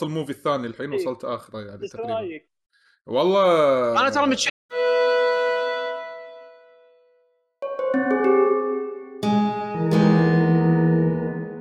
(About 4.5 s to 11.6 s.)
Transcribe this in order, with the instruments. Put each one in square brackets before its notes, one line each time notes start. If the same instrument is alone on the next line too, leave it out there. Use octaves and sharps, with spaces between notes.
[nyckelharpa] B4 E5
[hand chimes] C#5
C5
C4
G#4
G4
[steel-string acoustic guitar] G#3
[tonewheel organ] E3 A#4
[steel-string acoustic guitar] D#2 G#3 B3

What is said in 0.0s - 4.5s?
ال movie الثاني الحين إيه. وصلت آخره يعني إيش تقريبا. رأيك؟ والله أنا ترى متش...